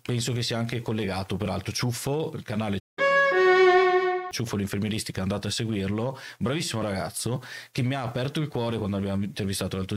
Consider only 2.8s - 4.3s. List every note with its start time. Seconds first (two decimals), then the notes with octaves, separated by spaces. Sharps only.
2.99 C#5
3.34 F#4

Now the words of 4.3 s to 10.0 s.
Ciuffo l'infermieristica andate a seguirlo bravissimo ragazzo che mi ha aperto il cuore quando abbiamo intervistato intervistato l'altro